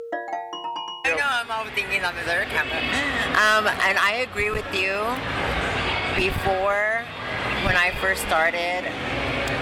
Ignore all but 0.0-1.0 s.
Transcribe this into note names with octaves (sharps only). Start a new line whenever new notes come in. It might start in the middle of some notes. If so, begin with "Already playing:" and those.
Already playing: A#4
F4 D5 F5
G5
F5 A5
F4 C6
A#5
A5 C6
C6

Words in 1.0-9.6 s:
I know I'm all thinking on the other camera. Um, and I agree with you. Before, when I first started,